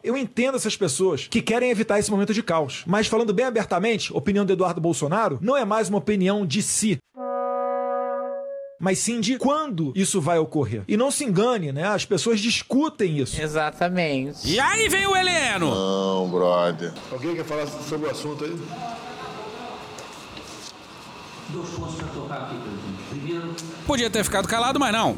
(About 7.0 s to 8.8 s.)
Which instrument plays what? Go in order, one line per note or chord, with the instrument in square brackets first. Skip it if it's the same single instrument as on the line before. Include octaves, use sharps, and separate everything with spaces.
[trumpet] B3 [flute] C#5